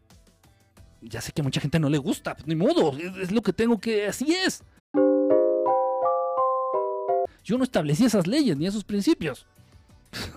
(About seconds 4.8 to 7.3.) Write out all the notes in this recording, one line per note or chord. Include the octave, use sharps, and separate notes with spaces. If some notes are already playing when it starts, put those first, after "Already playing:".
D4 G4 C5
F4 G#4 C5 D#5
C5 G5 B5
C5 F5 G#5 D6
C5 G5 C6
G4 B4 D#5 B5
G4 C5 F5